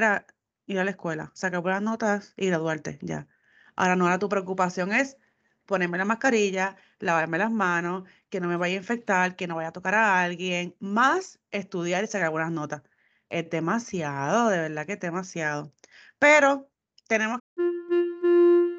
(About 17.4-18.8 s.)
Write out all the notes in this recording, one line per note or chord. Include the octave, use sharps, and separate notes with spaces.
F4
F4
F4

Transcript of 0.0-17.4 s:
era ir a la escuela, sacar buenas notas y graduarte, ya. Ahora no, ahora tu preocupación es ponerme la mascarilla, lavarme las manos, que no me vaya a infectar, que no vaya a tocar a alguien, más estudiar y sacar buenas notas. Es demasiado, de verdad que es demasiado. Pero tenemos